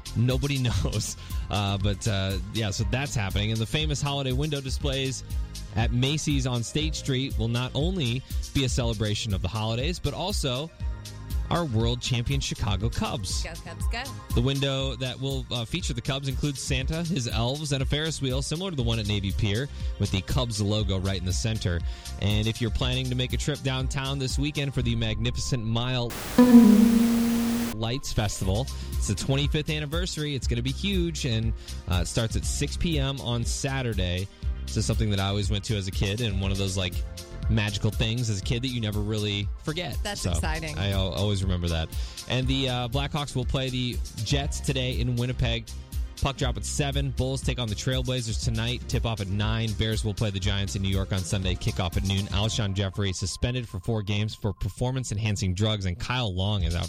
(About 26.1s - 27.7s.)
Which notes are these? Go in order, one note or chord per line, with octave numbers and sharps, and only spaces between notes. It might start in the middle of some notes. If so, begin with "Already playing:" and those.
B3
A#3
G#3
A#3